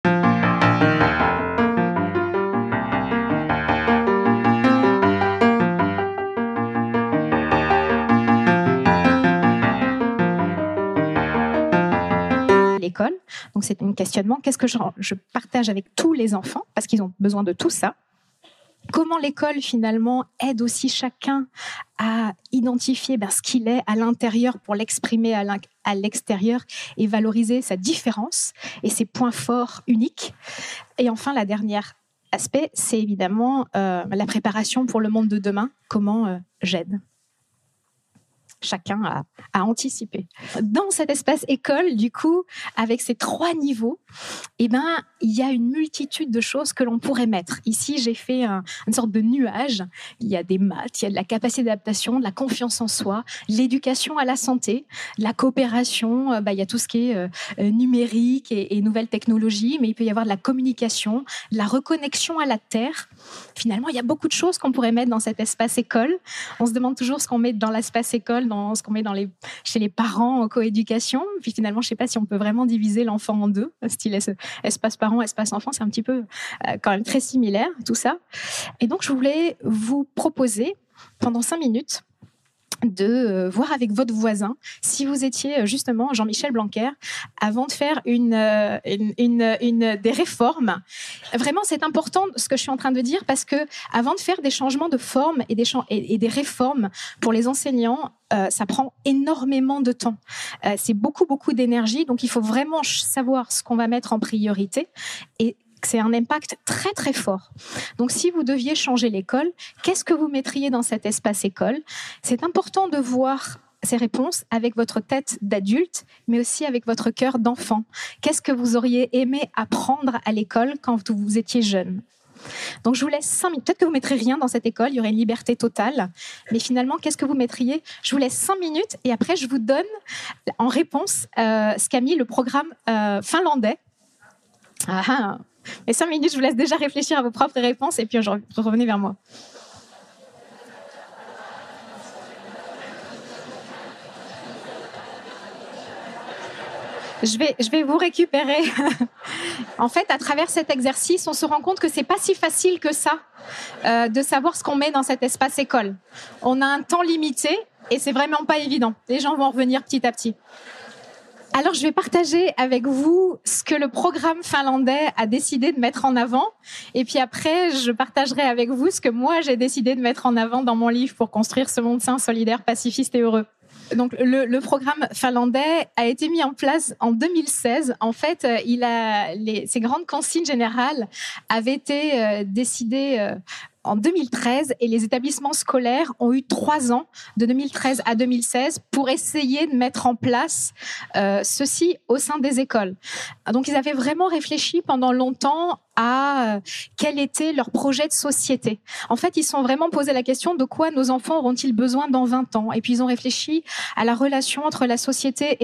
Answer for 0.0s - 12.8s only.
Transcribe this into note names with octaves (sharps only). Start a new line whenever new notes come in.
F3
A#2
A#1
A#1
D#3
D#2
F1
F1
A#3
F3
G2
F4
G3
A#2
C2
C2
A#3
D#3
D#2
D#2
A#3
G3
A#2
A#2
C4
G3
G2
G4
A#3
F3
G2
G4
G4
A#3
A#2
A#2
A#3
D#3
D#2
D#2
G4
A#3
A#2
A#2
F3
C3
F2
C4
F3
A#2
C2
C4
A#3
F3
G2
D#4
G3
D#3
D#2
A#3
D#4
F3
F2
F2
C4
G3